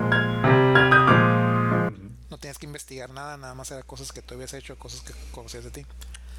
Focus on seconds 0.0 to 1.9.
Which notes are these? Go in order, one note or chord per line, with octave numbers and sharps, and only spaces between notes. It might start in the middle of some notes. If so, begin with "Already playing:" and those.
Already playing: A#2 F3 G#3
F6 G#6
C3 G3
F6 G#6
D#6 G6
A#2 F3 G#3 D6 F6
F3 G#3